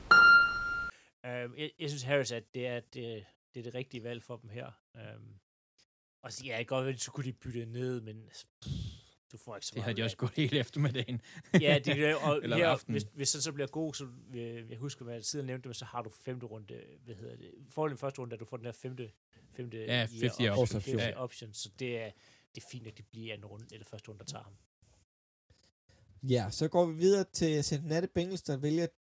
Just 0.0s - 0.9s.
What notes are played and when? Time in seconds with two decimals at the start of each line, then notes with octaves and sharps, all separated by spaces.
0.11 F6